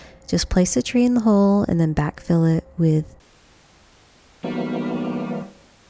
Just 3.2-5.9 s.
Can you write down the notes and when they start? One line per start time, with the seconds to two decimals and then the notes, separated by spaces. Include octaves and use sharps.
4.44 B1 E3 F#3 G3 A#3